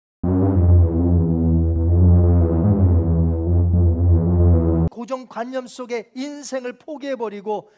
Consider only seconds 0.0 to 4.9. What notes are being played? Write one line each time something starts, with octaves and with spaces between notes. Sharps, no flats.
F2
F#2
G2
F2
F2
E2
F2
E2
E2
F2
F#2
F2
F2
E2
G#2
G2
F#2
F2
E2
F2
F2
E2
F2
E2
F2
F2
E2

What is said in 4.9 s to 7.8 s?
고정관념 속에 인생을 포기해버리고